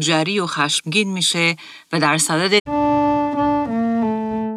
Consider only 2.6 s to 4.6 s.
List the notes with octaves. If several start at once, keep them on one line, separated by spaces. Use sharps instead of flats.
D4
D4
A#3
A3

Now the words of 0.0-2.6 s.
جری و خشمگین میشه و در صدد